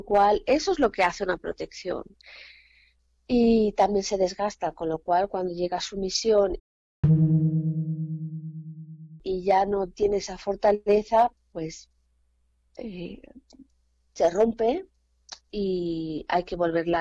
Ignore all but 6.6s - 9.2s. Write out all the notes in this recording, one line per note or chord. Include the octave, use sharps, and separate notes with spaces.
D#3 E3